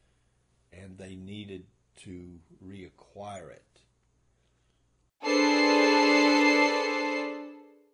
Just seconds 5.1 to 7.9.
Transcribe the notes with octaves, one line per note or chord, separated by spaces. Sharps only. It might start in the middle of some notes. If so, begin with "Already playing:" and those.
D4 G#4 A4 B4 C5 C7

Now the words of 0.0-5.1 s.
And they needed to reacquire it.